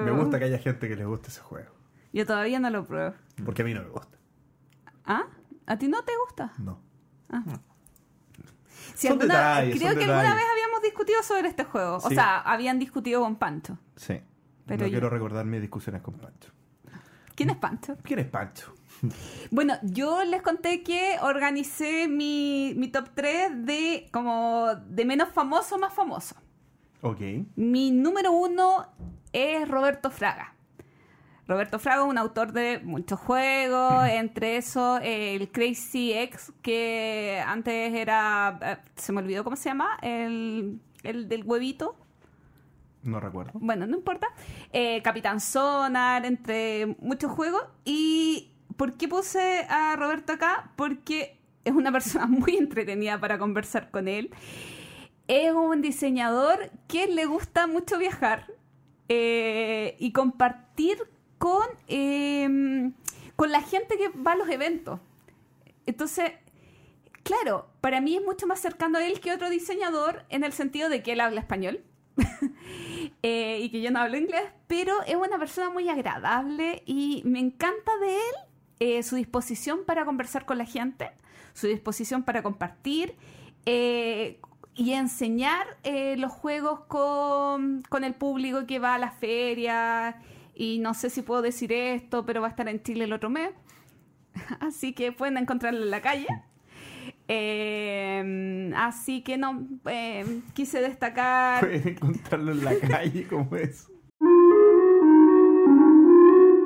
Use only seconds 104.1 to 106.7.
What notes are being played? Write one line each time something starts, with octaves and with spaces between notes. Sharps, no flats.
D#4
F4
G#4
F4
F#4
D#4
F#4
F#4
C#4
D#4
F4
F#4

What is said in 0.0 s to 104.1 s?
Me gusta que haya gente que les guste ese juego. Yo todavía no lo pruebo. Porque a mí no me gusta. ¿Ah? ¿A ti no te gusta? No. Si Son alguna- detalles, creo son que alguna vez habíamos discutido sobre este juego. O sea, habían discutido con Pancho. Sí. Pero no yo- quiero recordar mis discusiones con Pancho. ¿Quién es Pancho? ¿Quién es Pancho? Bueno, yo les conté que organicé mi, mi top 3 de como de menos famoso a más famoso. Ok. Mi número uno es Roberto Fraga. Roberto Fraga es un autor de muchos juegos, entre esos el Crazy X, que antes era, eh, se me olvidó cómo se llama, el, el del huevito. No recuerdo. Bueno, no importa. Eh, Capitán Sonar, entre muchos juegos. ¿Y por qué puse a Roberto acá? Porque es una persona muy entretenida para conversar con él. Es un diseñador que le gusta mucho viajar eh, y compartir con, eh, con la gente que va a los eventos. Entonces, claro, para mí es mucho más cercano a él que otro diseñador en el sentido de que él habla español. Eh, y que yo no hablo inglés, pero es una persona muy agradable y me encanta de él eh, su disposición para conversar con la gente, su disposición para compartir eh, y enseñar los juegos con, con el público que va a las ferias. Y no sé si puedo decir esto, pero va a estar en Chile el otro mes. Así que pueden encontrarlo en la calle. Eh, así que no, eh, quise destacar Pueden encontrarlo en la calle como es.